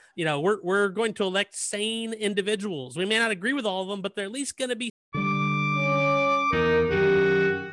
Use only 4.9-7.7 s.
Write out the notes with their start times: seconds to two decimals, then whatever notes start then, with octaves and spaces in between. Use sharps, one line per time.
5.14 D3 G3 D6
5.75 C#4
6.52 E2 D#4 A#4
6.91 F#2 D#3 F#4 G4